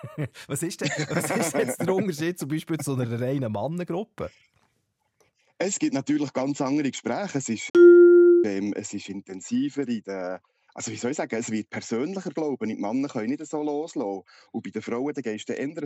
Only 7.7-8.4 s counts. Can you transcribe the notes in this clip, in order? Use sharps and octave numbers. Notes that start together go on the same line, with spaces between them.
F4